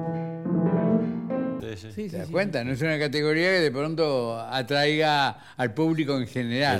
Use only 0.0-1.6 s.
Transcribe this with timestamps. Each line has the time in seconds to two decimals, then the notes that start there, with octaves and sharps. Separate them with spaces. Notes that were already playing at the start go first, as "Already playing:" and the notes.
Already playing: E3
0.45 F3
0.55 E3
0.66 G3
0.77 A3
0.88 A#3
1.30 C4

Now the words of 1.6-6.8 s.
Sí, sí. ¿Te sí, das sí. cuenta? No es una categoría que de pronto atraiga al público en general.